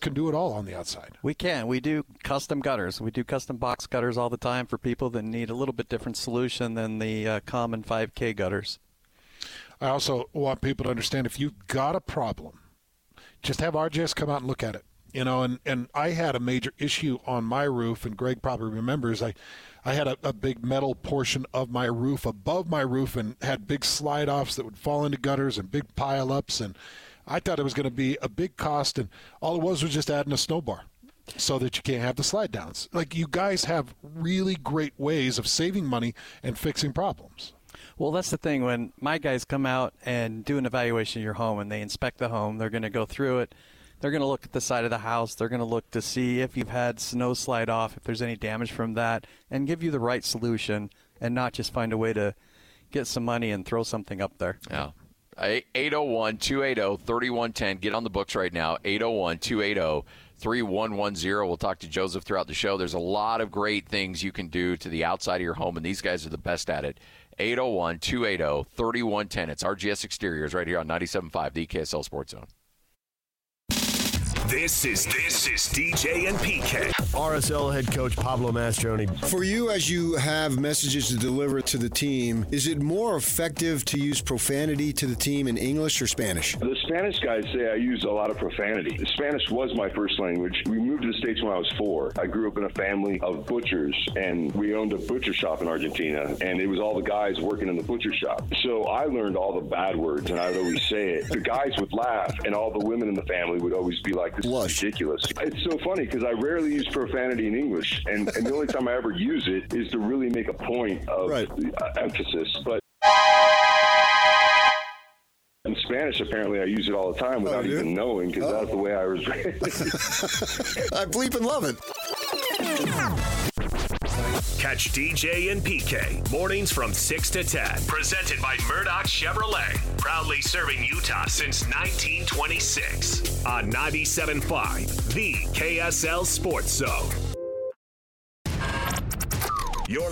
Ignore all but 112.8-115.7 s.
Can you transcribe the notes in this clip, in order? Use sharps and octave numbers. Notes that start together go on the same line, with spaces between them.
D#5 G5 G#5 B5 C6